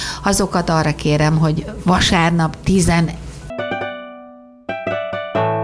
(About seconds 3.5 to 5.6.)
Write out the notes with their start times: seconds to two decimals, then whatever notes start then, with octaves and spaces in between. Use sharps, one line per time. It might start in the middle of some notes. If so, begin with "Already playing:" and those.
Already playing: B3 E5
3.58 D5 F#5
3.71 G5
3.81 D5 F#5
4.69 E5 G5
4.87 D5 E5 F#5
5.13 D5 F#5
5.35 A2 E3 A3 E5 G5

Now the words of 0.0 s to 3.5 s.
azokat arra kérem, hogy vasárnap 11